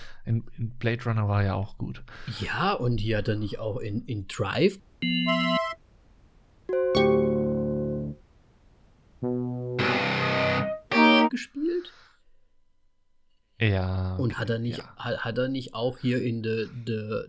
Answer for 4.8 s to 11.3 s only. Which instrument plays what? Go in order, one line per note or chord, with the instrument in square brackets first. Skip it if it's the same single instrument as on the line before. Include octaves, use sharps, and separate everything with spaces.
[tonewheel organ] F3 B3
[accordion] E5 C6
[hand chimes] F#4 C5
[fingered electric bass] D2 A2 [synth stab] G4 C#6
[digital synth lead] B2
[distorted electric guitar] C2 G2
[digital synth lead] D#5
[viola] A#3 D#4 [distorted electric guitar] G4 [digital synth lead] C#5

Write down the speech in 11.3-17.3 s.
gespielt? Ja. Und hat er nicht, ja. hat, hat er nicht auch hier in The, The,